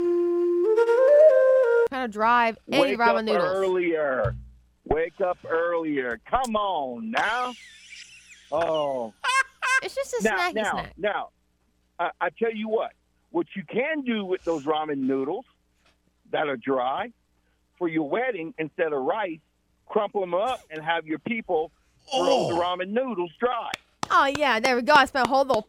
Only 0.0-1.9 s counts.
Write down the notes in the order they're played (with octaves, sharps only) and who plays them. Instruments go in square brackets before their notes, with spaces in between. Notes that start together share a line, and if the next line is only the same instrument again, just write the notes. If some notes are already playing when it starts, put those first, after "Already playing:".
Already playing: [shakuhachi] F4
A4
A#4
A#4
C5
D5
D#5
C5
A#4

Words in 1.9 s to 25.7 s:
trying to drive any Wake ramen up noodles. earlier. Wake up earlier. Come on now. Oh, It's just a now, snacky now, snack. now. I, I tell you what. What you can do with those ramen noodles that are dry for your wedding, instead of rice, crumple them up and have your people throw the Oh. ramen noodles dry. Oh yeah, there we go. I spent a whole little